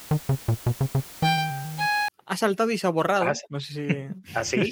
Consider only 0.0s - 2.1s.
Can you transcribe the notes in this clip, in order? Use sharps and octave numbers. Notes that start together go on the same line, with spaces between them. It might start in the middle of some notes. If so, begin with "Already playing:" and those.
D#3
C#3
A#2
B2
C#3
C#3
E3 G5
D#3
C#3
D#3
G#5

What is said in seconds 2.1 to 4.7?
Ha saltado y se ha borrado. Ah, sí. No sé si. ¿Así?